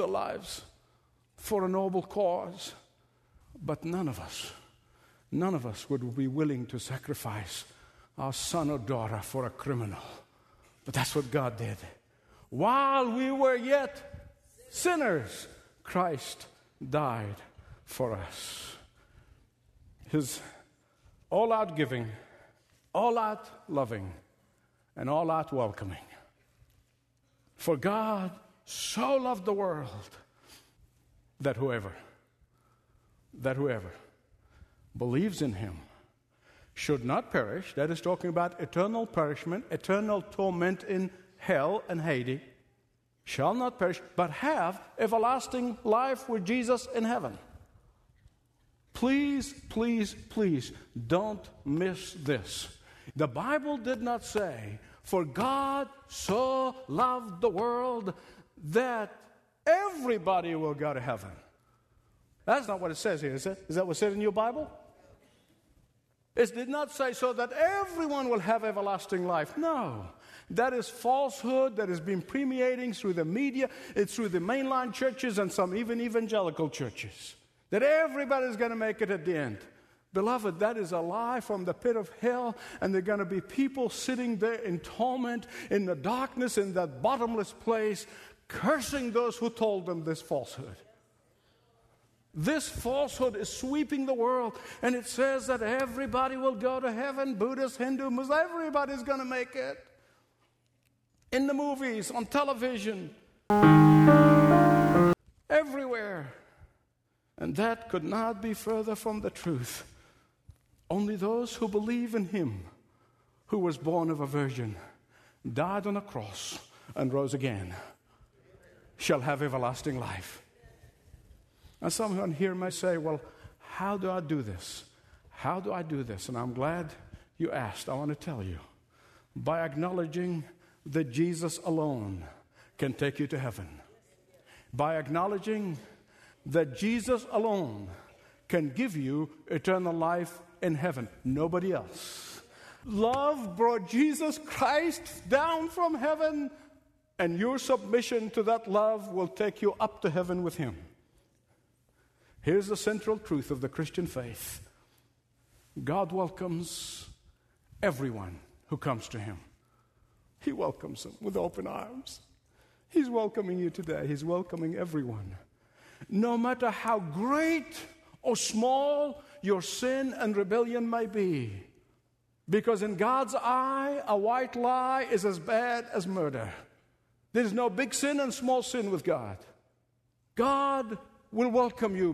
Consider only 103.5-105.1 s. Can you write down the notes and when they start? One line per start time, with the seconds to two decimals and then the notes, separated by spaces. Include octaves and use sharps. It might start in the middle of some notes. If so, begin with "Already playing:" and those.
Already playing: G#3
103.63 D#3
104.07 D4
104.51 F4
104.95 F3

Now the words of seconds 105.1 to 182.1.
everywhere. And that could not be further from the truth. Only those who believe in Him, who was born of a virgin, died on a cross, and rose again, shall have everlasting life. Now, someone here may say, well, how do I do this? How do I do this? And I'm glad you asked. I want to tell you. By acknowledging that Jesus alone can take you to heaven. By acknowledging that Jesus alone can give you eternal life in heaven. Nobody else. Love brought Jesus Christ down from heaven, and your submission to that love will take you up to heaven with Him. Here's the central truth of the Christian faith God welcomes everyone who comes to Him, He welcomes them with open arms. He's welcoming you today, He's welcoming everyone. No matter how great or small your sin and rebellion may be. Because in God's eye, a white lie is as bad as murder. There's no big sin and small sin with God. God will welcome you,